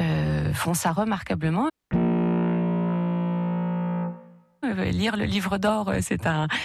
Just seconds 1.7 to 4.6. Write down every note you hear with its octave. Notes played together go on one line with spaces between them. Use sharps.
F3 A#3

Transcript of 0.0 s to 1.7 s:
font ça remarquablement.